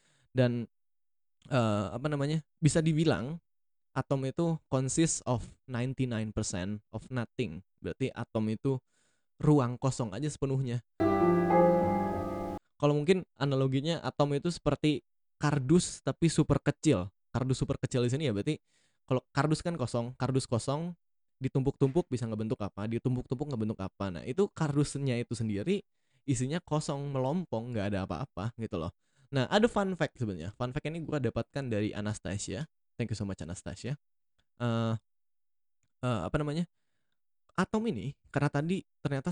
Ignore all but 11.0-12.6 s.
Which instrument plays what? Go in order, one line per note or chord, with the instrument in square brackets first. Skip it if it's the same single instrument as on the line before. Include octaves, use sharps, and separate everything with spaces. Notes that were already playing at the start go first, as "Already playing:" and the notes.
Already playing: [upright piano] G2 E4 G4
F3
F3 G#4 C5
G2
G2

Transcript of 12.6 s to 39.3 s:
Kalau mungkin analoginya atom itu seperti kardus tapi super kecil. Kardus super kecil di sini ya berarti kalau kardus kan kosong kardus kosong ditumpuk-tumpuk bisa ngebentuk apa ditumpuk-tumpuk ngebentuk apa. Nah itu kardusnya itu sendiri isinya kosong melompong nggak ada apa-apa gitu loh. Nah ada fun fact sebenarnya. Fun fact ini gue dapatkan dari Anastasia thank you so much Anastasia eh eh, apa namanya? Atom ini karena tadi ternyata